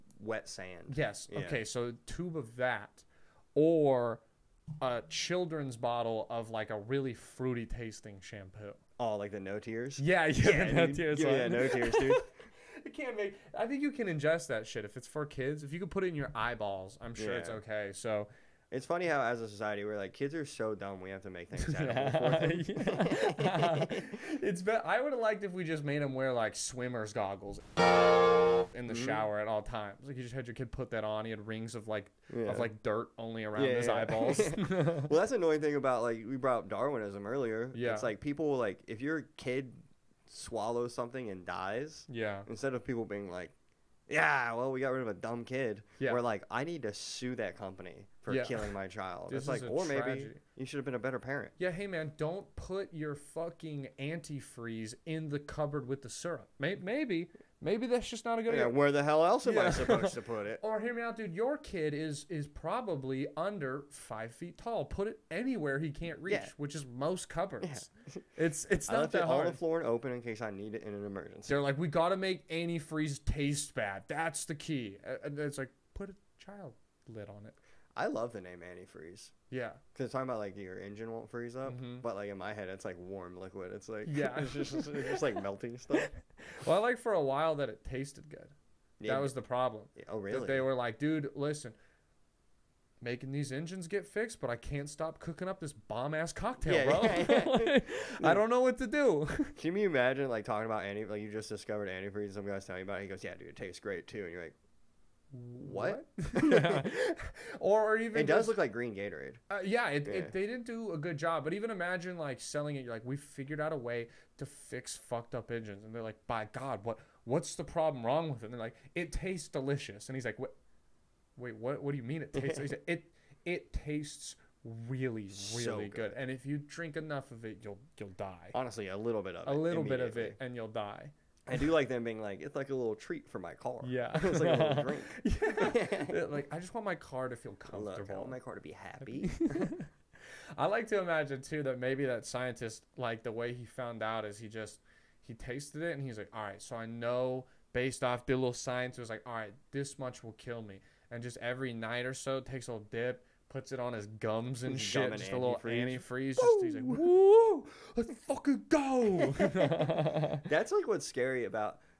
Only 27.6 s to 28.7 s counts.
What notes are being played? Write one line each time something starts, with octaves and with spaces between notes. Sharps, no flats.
F2 A#2 A#4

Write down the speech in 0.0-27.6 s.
wet sand. Yes. Yeah. Okay. So a tube of that, or a children's bottle of like a really fruity tasting shampoo. Oh, like the no tears. Yeah, yeah, no dude. tears Yeah, yeah, no tears, dude. You can't make. I think you can ingest that shit if it's for kids. If you could put it in your eyeballs, I'm sure it's Yeah. okay. So It's funny how, as a society, we're like, kids are so dumb. We have to make things edible for them. Yeah. it's be- I would have liked if we just made him wear like swimmers goggles